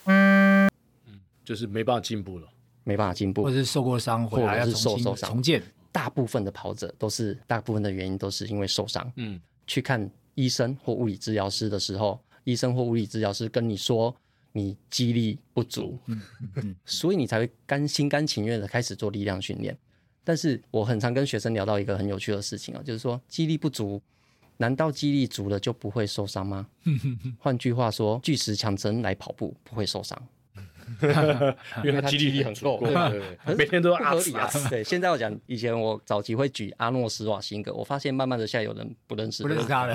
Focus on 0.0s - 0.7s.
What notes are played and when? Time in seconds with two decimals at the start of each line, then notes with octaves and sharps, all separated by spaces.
0.09 G3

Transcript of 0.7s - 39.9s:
嗯，就是没办法进步了。没办法进步，或者是受过伤，或者是受受伤重建。大部分的跑者都是，大部分的原因都是因为受伤。嗯，去看医生或物理治疗师的时候，医生或物理治疗师跟你说你肌力不足，嗯嗯，所以你才会甘心甘情愿的开始做力量训练。但是我很常跟学生聊到一个很有趣的事情啊，就是说肌力不足，难道肌力足了就不会受伤吗？换句话说，巨石强森来跑步不会受伤。因为他肌力力很够，每天都要阿里啊。对，现在我讲，以前我早期会举阿诺·斯瓦辛格，我发现慢慢的现在有人不认识，不认识他了。